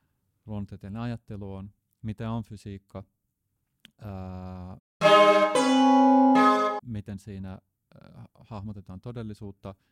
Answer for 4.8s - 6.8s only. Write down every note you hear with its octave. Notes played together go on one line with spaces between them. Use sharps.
G3 G#3 D#4
C4 C#4 B4
G#3